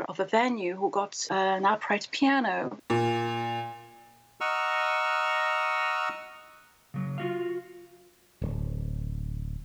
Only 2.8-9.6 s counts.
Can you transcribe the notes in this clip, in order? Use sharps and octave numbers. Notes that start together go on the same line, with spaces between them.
A#2
D#5 F#5 A#5 C#6 E6 F6
C#3 F#3
F4 F#4 F5
D1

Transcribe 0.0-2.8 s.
of a venue who got an upright piano